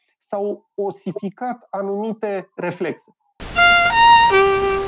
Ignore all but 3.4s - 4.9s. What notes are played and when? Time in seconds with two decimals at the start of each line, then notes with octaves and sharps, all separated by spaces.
3.57 F5
3.93 A#5
4.33 G4